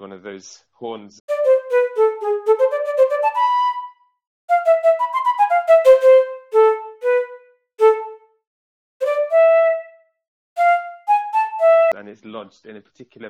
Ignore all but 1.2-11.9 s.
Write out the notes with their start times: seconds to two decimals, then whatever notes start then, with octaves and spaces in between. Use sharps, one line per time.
1.29 D5
1.45 C5
1.71 B4
1.96 A4
2.21 G#4
2.47 A4
2.59 C5
2.71 D5
2.85 D5
2.97 C5
3.10 D5
3.23 A5
3.35 B5
4.49 F5
4.66 E5
4.83 E5
4.99 B5
5.13 C6
5.25 B5
5.38 G#5
5.50 F5
5.68 E5
5.85 C5
6.02 C5
6.53 A4
7.03 B4
7.79 A4
9.01 C5
9.05 D5
9.31 E5
10.58 F5
11.08 G#5
11.33 A5
11.60 E5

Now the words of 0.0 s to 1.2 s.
one of those horns